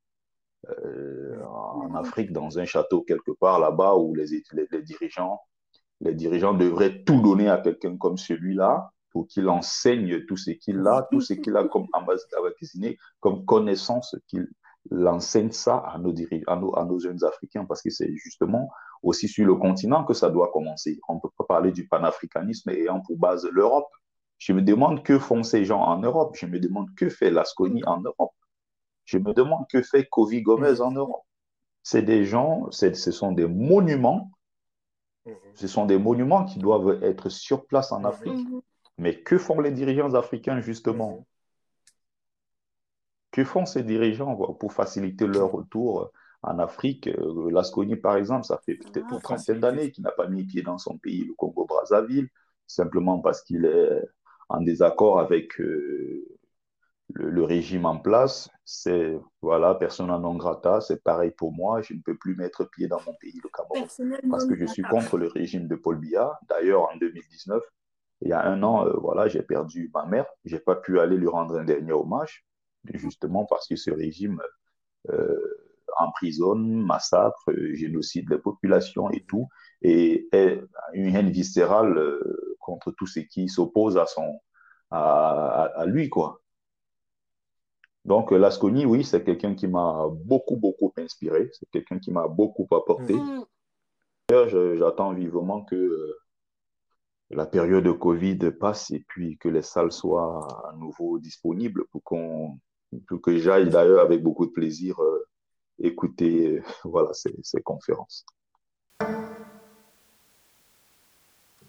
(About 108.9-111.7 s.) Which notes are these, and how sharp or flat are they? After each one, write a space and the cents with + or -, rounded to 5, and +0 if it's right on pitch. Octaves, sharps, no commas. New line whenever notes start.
A3 +0 D4 +10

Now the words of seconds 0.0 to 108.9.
euh, en Afrique, dans un château quelque part là-bas, où les, les, les, dirigeants, les dirigeants devraient tout donner à quelqu'un comme celui-là pour qu'il enseigne tout ce qu'il a, tout ce qu'il a comme ambassadeur comme connaissance, qu'il enseigne ça à nos jeunes Africains, parce que c'est justement aussi sur le continent que ça doit commencer. On ne peut pas parler du panafricanisme ayant pour base l'Europe. Je me demande que font ces gens en Europe. Je me demande que fait Lasconi en Europe. Je me demande que fait Kovi Gomez en Europe. C'est des gens, ce sont des monuments. Mhm. Ce sont des monuments qui doivent être sur place en Afrique. Mhm. Mais que font les dirigeants africains justement mhm. Que font ces dirigeants pour faciliter leur retour en Afrique? Euh, Lasconi, par exemple, ça fait peut-être une trentaine d'années qu'il n'a pas mis pied dans son pays, le Congo-Brazzaville, simplement parce qu'il est en désaccord avec euh, le, régime en place. C'est, voilà, persona non grata, c'est pareil pour moi, je ne peux plus mettre pied dans mon pays, le Cameroun, parce que je suis contre le régime de Paul Biya. D'ailleurs, en 2019, il y a un an, euh, voilà, j'ai perdu ma mère, j'ai pas pu aller lui rendre un dernier hommage, justement parce que ce régime euh, emprisonne, massacre, génocide des populations et tout, et, une haine viscérale euh, contre tout ce qui s'oppose à son à, à, lui, quoi. Donc, Lasconi, oui, c'est quelqu'un qui m'a beaucoup, beaucoup inspiré. C'est quelqu'un qui m'a beaucoup apporté. Mm. J'attends vivement que euh, la période de Covid passe et puis que les salles soient à nouveau disponibles pour qu'on que j'aille d'ailleurs avec beaucoup de plaisir euh, écouter euh, voilà, ces, ces conférences.